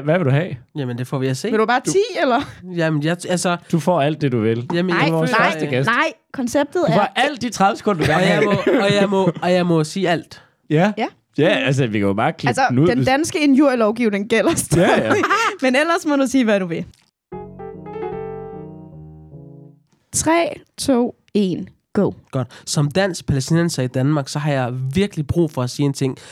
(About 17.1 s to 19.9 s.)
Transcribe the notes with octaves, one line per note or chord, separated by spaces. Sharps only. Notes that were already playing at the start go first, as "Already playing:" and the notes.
F#1 F#4 G#4
G4 A4
F#2 D#3
G#4
A4
F#4 G#4
F#1 G4 A4
F#2 D#3
D#2
C#3 E3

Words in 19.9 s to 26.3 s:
3, 2, 1, go. Godt. Som dansk palæstinenser i Danmark, så har jeg virkelig brug for at sige en ting.